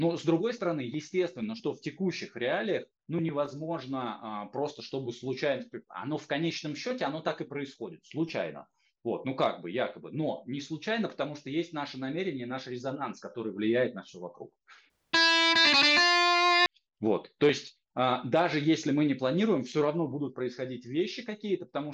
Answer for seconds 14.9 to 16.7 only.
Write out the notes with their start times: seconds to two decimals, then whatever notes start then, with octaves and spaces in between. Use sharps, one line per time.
15.14 E4
15.56 E4
15.65 D4
15.74 C#4
15.83 D4
15.97 F4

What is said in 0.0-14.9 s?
Но, с другой стороны, естественно, что в текущих реалиях, ну, невозможно а, просто, чтобы случайно, оно в конечном счете, оно так и происходит, случайно. Вот, ну как бы, якобы. Но не случайно, потому что есть наше намерение, наш резонанс, который влияет на все вокруг.